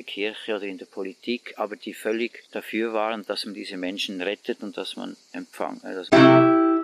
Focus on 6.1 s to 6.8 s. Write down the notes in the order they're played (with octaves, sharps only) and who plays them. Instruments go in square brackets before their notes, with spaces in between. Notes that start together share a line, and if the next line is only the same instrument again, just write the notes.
[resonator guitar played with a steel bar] C3 F#3 A3 E4 G4